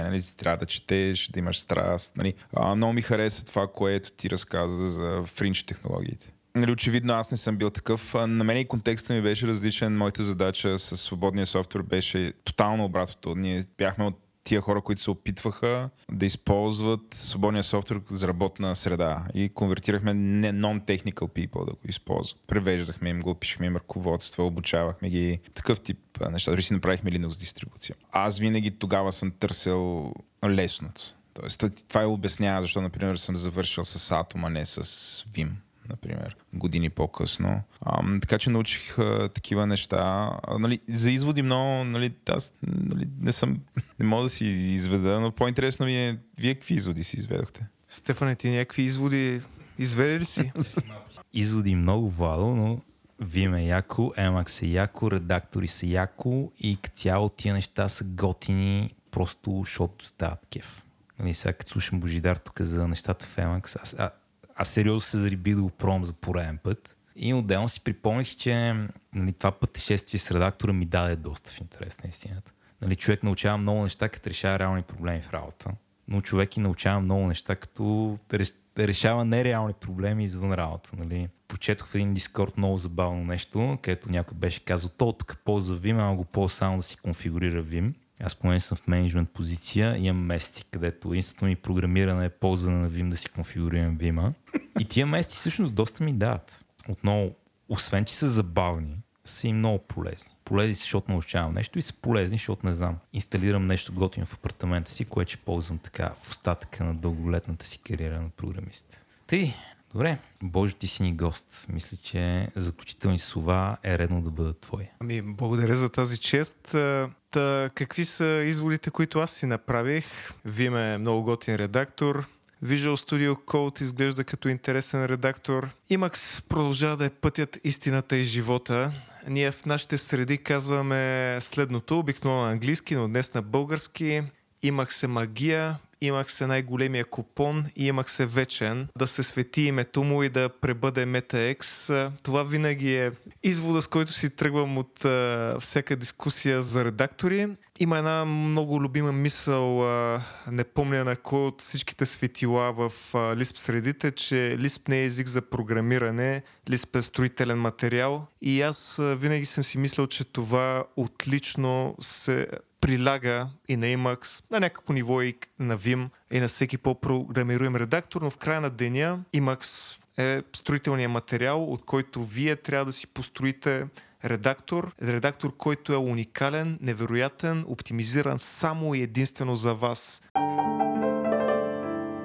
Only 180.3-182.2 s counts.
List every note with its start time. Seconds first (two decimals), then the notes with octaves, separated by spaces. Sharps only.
180.35 D3 G5 A#5
180.58 G5 A#5
180.65 A3
180.79 E5 G5
180.95 A3
181.01 C5 E5
181.24 A3 E5
181.32 D5
181.40 C5
181.48 A3 D5
181.83 E4